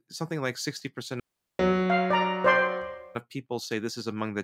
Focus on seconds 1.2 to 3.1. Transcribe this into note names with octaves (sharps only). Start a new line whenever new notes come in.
F#3
F5
D5 A#5
C5 D5 C6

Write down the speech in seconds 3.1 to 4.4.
of people say this is among the